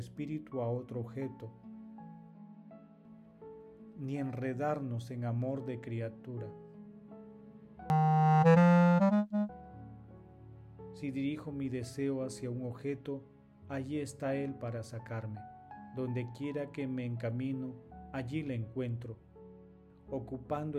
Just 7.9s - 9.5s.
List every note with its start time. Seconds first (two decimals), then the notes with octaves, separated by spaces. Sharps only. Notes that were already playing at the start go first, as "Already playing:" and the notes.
Already playing: D#3
8.44 E3
8.56 F3
9.00 G3
9.10 G#3
9.33 G#3